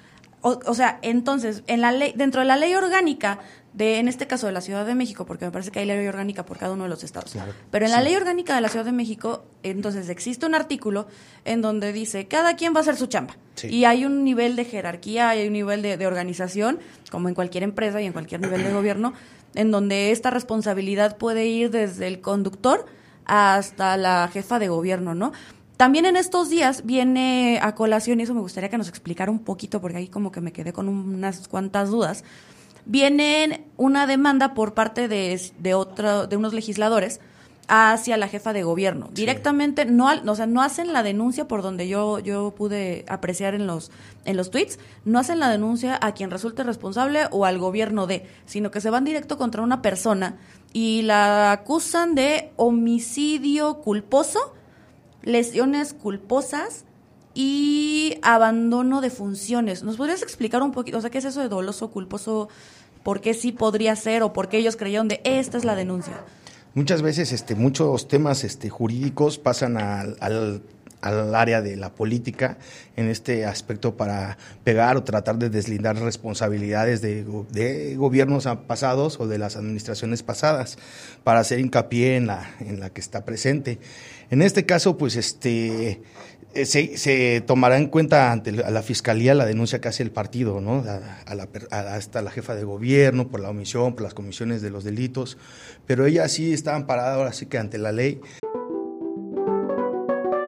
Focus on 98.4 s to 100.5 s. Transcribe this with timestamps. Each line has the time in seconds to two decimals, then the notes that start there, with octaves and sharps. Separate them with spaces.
98.43 A4
98.55 B3 B4
98.70 E4 G4
98.85 B3
99.01 E4 G4
99.16 G3
99.32 B3 D4 G4
99.47 G3 A4
99.63 B3 D4
99.69 C#5
99.78 B3 B4
99.93 F#4
100.09 B3 C#5
100.24 F#4
100.32 D5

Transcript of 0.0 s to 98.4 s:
O, sea, entonces, en la ley, dentro de la ley orgánica de, en este caso de la Ciudad de México, porque me parece que hay ley orgánica por cada uno de los estados. pero en la ley orgánica de la Ciudad de México, entonces existe un artículo en donde dice cada quien va a hacer su chamba. Y hay un nivel de jerarquía, hay un nivel de, de organización, como en cualquier empresa y en cualquier nivel de gobierno, en donde esta responsabilidad puede ir desde el conductor hasta la jefa de gobierno, ¿no? También en estos días viene a colación, y eso me gustaría que nos explicara un poquito, porque ahí como que me quedé con unas cuantas dudas. Viene una demanda por parte de, de, otro, de unos legisladores hacia la jefa de gobierno. Directamente, no, o sea, no hacen la denuncia por donde yo, yo pude apreciar en los, en los tweets, no hacen la denuncia a quien resulte responsable o al gobierno de, sino que se van directo contra una persona y la acusan de homicidio culposo lesiones culposas y abandono de funciones. ¿Nos podrías explicar un poquito, o sea, qué es eso de doloso, culposo? ¿Por qué sí podría ser o por qué ellos creyeron de esta es la denuncia? Muchas veces este, muchos temas este, jurídicos pasan al, al área de la política en este aspecto para pegar o tratar de deslindar responsabilidades de, de, gobiernos pasados o de las administraciones pasadas para hacer hincapié en la, en la que está presente. En este caso, pues este eh, se, tomará en cuenta ante la fiscalía la denuncia que hace el partido, ¿no? A, la, hasta la jefa de gobierno por la omisión, por las comisiones de los delitos, pero ella sí está amparada ahora sí que ante la ley